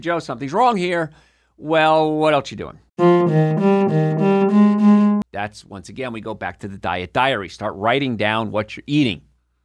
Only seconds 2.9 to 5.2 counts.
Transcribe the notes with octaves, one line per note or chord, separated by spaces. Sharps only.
F3
D#3
G3
D#3
G3
G#3
G#3